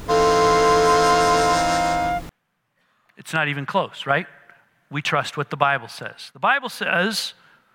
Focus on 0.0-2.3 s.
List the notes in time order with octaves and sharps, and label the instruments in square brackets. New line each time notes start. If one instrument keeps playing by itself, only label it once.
[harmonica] E3 C4 D#4 [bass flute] A4 [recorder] F5 [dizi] C6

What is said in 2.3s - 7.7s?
It's not even close, right? We trust what the Bible says. The Bible says,